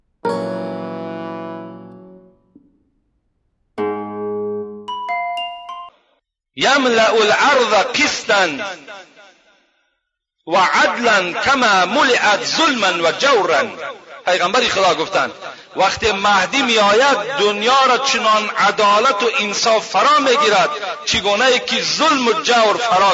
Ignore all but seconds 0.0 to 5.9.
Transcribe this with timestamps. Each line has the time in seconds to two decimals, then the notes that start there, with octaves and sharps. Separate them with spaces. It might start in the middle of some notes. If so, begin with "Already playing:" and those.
0.25 A#1 E3 F#3 C#4 A#4 C#5
3.78 G#2
4.88 B5
5.09 F5
5.37 F7
5.69 C6